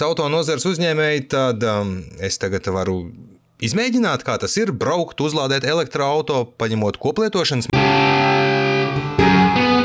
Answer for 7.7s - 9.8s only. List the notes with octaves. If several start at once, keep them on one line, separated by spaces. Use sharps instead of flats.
C#3 G#3 G4 A4
D3
F#2 G#4
B3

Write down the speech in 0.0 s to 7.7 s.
auto nozares uzņēmēji, tad um, es tagad varu izmēģināt, kā tas ir braukt, uzlādēt elektroautorātu, paņemot koplietošanas